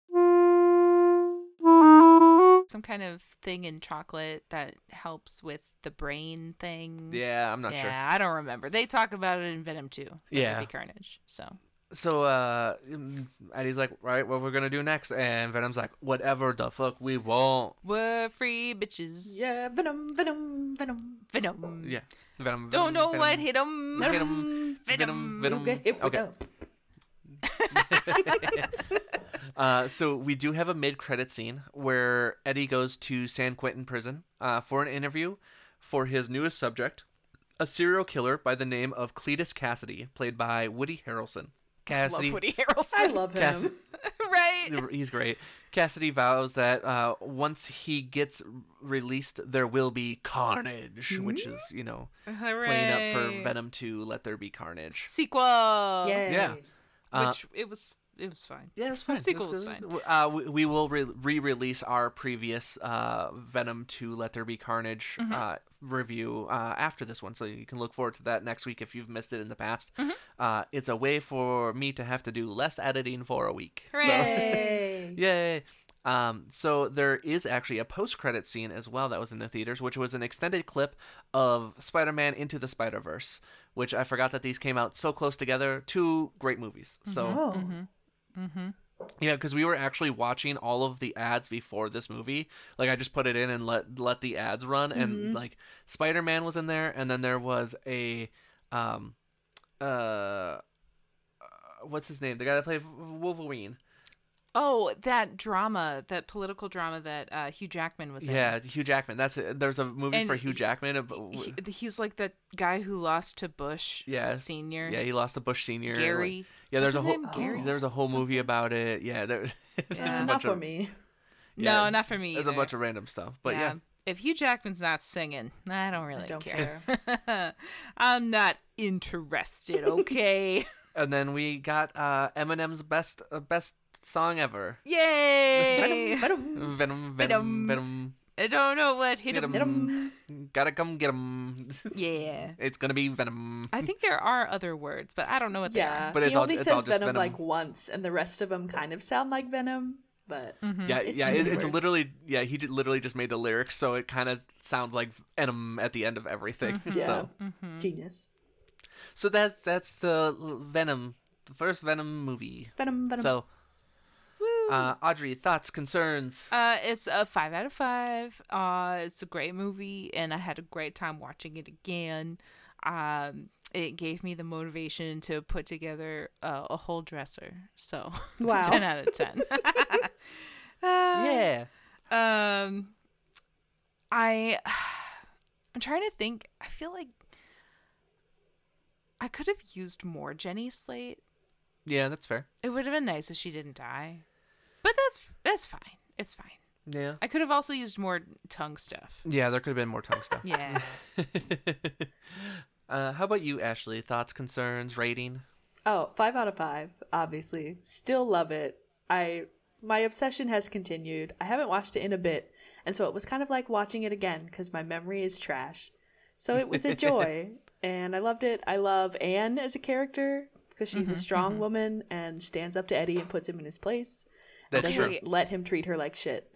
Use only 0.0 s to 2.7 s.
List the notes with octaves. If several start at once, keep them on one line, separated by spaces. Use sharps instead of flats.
F4
E4
D#4
E4
E4
F#4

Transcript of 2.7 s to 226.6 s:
some kind of thing in chocolate that helps with the brain thing. Yeah, I'm not yeah, sure. I don't remember. They talk about it in Venom too. Yeah. Carnage. So So uh, mm, Eddie's like, right, what we're gonna do next? And Venom's like, whatever the fuck we want. we're free bitches. yeah, venom, venom, venom. Venom. Yeah, Venom. Don't know Venom, what hit him. Hit him. Venom. Venom. You get hit with Okay. a- Uh, so we do have a mid-credit scene where Eddie goes to San Quentin prison uh, for an interview for his newest subject, a serial killer by the name of Cletus Kasady, played by Woody Harrelson. Kasady, Love Woody Harrelson. I love him. Cass- right. he's great. Kasady vows that uh, once he gets released, there will be carnage, which is you know playing up for Venom to Let There Be Carnage. sequel. Yay. Yeah. Uh, Which it was. It was fine. Yeah, it's fine. The sequel It was good. fine. Uh, we, we will re- re-release our previous uh, Venom to Let There Be Carnage Mm-hmm. uh, review uh, after this one, so you can look forward to that next week if you've missed it in the past. Mm-hmm. Uh, it's a way for me to have to do less editing for a week. So- Yay. Um, so there is actually a post-credit scene as well that was in the theaters, which was an extended clip of Spider-Man Into the Spider-Verse, which I forgot that these came out so close together. Two great movies. So Oh. yeah, because we were actually watching all of the ads before this movie. Like I just put it in and let let the ads run, and like Spider Man was in there, and then there was a um uh, uh what's his name? The guy that played Wolverine. Oh, that drama, that political drama that uh, Hugh Jackman was in. Yeah, Hugh Jackman. That's it. There's a movie And for Hugh Jackman. ab- He, he's like the guy who lost to Bush yeah, Senior. Yeah, he lost to Bush Senior. Gary. Like- yeah, there's What's a his whole name? Gary there's a whole movie about it. Yeah, there, there's a not for of me. No, not for me. There's a bunch of random stuff, but yeah. If Hugh Jackman's not singing, I don't really I don't care. care. I'm not interested, okay? And then we got uh, Eminem's best uh, best song ever. Yay! Venom, Venom, Venom. Venom. I don't know what hit Get him. him. Gotta come get him. Yeah. it's gonna be Venom. I think there are other words, but I don't know what they are. But it's he all- only it's says all just Venom, Venom. like once, and the rest of them kind of sound like Venom. But Yeah, It's yeah. It, it's literally yeah. He did, literally just made the lyrics, so it kind of sounds like Venom at the end of everything. yeah, So, Mm-hmm. genius. so that's that's the Venom, the first Venom movie. Venom, Venom. So, uh, Audrey, thoughts, concerns? Uh, it's a five out of five. Uh, it's a great movie, and I had a great time watching it again. Um, it gave me the motivation to put together uh, a whole dresser. So, Wow. ten out of ten. yeah. um, I, I'm trying to think. I feel like I could have used more Jenny Slate. Yeah, that's fair. It would have been nice if she didn't die, but that's that's fine. It's fine. Yeah. I could have also used more tongue stuff. Yeah, there could have been more tongue stuff. Yeah. Uh, how about you, Ashley? Thoughts, concerns, rating? Oh, five out of five, obviously. Still love it. I my obsession has continued. I haven't watched it in a bit, and so it was kind of like watching it again because my memory is trash. So it was a joy, and I loved it. I love Anne as a character because she's a strong woman and stands up to Eddie and puts him in his place. That's Doesn't true. let him treat her like shit.